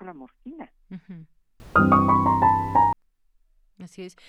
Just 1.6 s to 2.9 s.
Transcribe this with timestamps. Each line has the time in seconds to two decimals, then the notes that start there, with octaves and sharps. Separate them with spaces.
1.76 G2 E3 G3 C4 D#6 F6
1.92 C#6 D#6
2.08 B5 C#6
2.26 A#5 C6
2.42 A5 B5
2.75 G#5 A#5